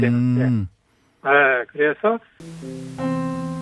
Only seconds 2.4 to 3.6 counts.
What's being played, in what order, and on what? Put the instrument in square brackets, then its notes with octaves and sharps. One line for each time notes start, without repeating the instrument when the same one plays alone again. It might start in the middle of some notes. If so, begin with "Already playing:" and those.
Already playing: [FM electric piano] E3
C3
[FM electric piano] E2 [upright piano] C4
[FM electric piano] E2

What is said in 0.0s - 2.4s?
되는데, 아, 그래서